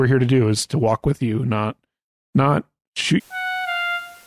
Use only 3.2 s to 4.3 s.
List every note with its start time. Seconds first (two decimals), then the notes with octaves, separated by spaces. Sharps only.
3.32 F#5
3.66 F5